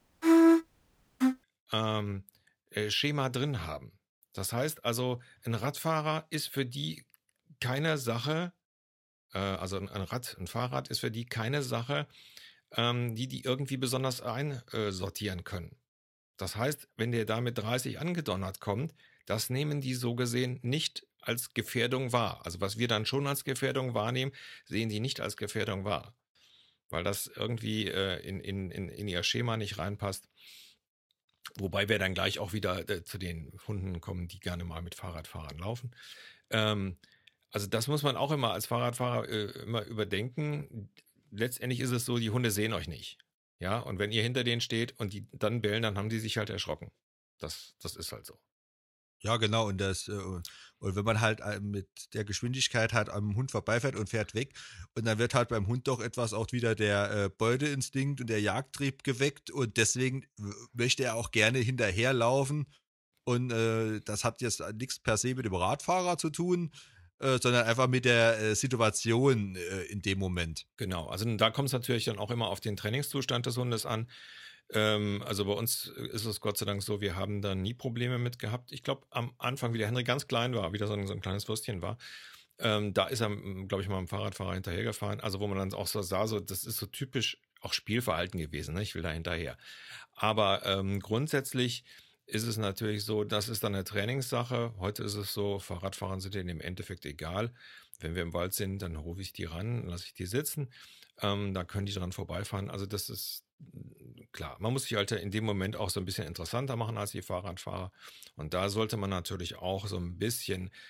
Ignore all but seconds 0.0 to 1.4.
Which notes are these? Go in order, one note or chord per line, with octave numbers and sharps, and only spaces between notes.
E4
C4